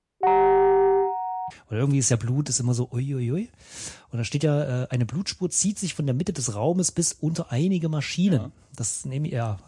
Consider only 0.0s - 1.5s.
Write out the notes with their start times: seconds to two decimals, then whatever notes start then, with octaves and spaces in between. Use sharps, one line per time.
0.23 G4 F#5 A#5